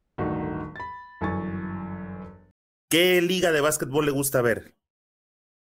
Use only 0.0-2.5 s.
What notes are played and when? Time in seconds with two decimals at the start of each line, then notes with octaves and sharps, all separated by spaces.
0.18 D1 G1 D#3 A3 D#4 F#4
0.76 B5 A6
1.21 G1 F#2 E3 G#5 C#6 A6